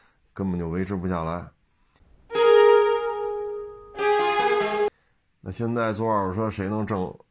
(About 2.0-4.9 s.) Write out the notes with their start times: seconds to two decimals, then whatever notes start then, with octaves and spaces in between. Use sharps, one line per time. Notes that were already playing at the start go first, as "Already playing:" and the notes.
2.34 G#4 A#4
3.99 G4 G#4
4.19 F4
4.39 A#3
4.60 G#3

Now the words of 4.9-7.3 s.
那现在做二手车，谁能挣